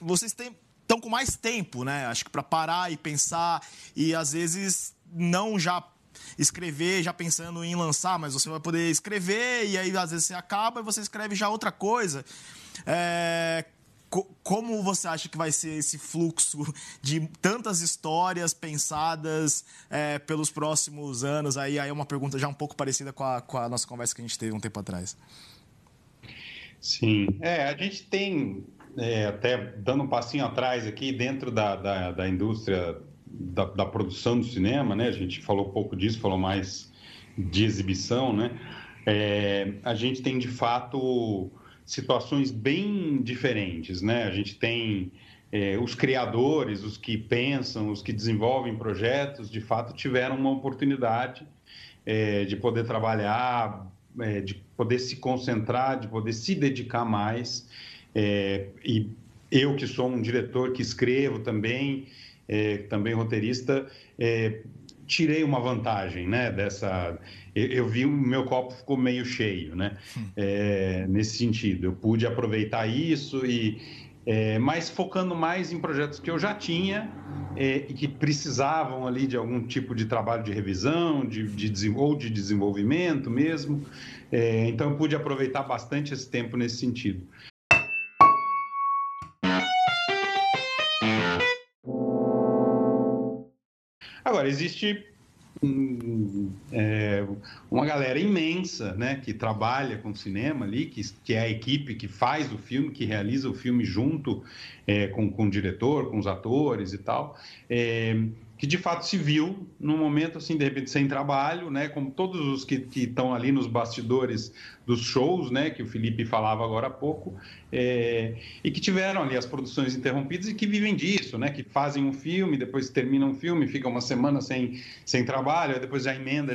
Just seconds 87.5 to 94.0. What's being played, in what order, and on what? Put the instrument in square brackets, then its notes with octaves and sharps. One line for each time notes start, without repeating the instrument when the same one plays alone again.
[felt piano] E7
C#6
[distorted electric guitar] F#2
F#5
F5
G4
G4
G5
C5
D#5
A2
F2
B4
[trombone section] C2 B2 A3 C4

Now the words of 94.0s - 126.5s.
Agora, existe é, uma galera imensa né, que trabalha com cinema ali, que, que é a equipe que faz o filme, que realiza o filme junto é, com, com o diretor, com os atores e tal. Que de fato se viu num momento assim de repente sem trabalho, né, como todos os que estão ali nos bastidores dos shows, né, que o Felipe falava agora há pouco, é, e que tiveram ali as produções interrompidas e que vivem disso, né, que fazem um filme, depois terminam um filme, ficam uma semana sem, sem trabalho, depois já emenda,